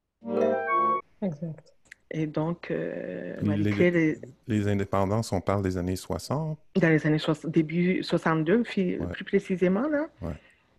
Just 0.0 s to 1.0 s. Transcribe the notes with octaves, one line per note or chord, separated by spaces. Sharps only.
G#2 G3 A#3
A#4 E5
G5
D2 F3 C#6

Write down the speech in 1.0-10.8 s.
Exact. Et donc, euh, les, les, indépendances, on parle des années 60 Dans les années 60, début 62, plus précisément. Là. Ouais.